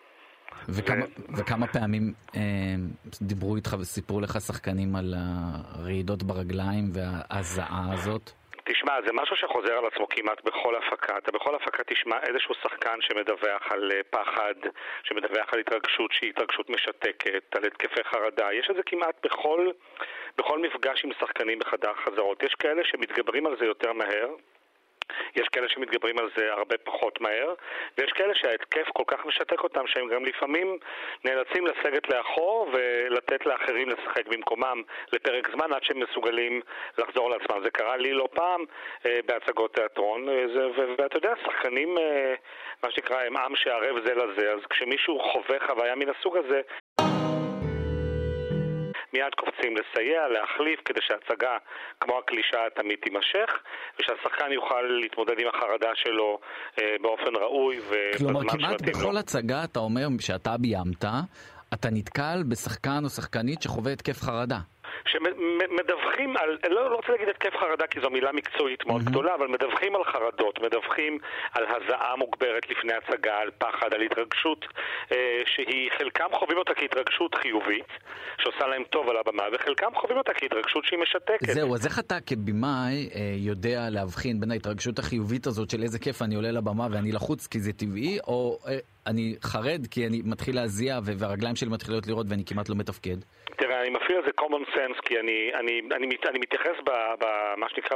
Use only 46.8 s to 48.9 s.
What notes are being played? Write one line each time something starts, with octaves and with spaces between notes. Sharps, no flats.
B2 D#3 G3 C4 D#4 B4
D#1 D#2 D3 G4 A4 B4
D#3 G3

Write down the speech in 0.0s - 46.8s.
וכמה, וכמה פעמים אה, דיברו איתך וסיפרו לך שחקנים על הרעידות ברגליים וההזעה הזאת? תשמע, זה משהו שחוזר על עצמו כמעט בכל הפקה. אתה בכל הפקה תשמע איזשהו שחקן שמדווח על אה, פחד, שמדווח על התרגשות שהיא התרגשות משתקת, על התקפי חרדה. יש את זה כמעט בכל, בכל מפגש עם שחקנים בחדר חזרות. יש כאלה שמתגברים על זה יותר מהר, יש כאלה שמתגברים על זה הרבה פחות מהר, ויש כאלה שההתקף כל כך משתק אותם שהם גם לפעמים נאלצים לסגת לאחור ולתת לאחרים לשחק במקומם לפרק זמן עד שהם מסוגלים לחזור לעצמם. זה קרה לי לא פעם אה, בהצגות תיאטרון, אה, ואתה יודע, שחקנים, אה, מה שנקרא, הם עם שערב זה לזה, אז כשמישהו חווה חוויה מן הסוג הזה,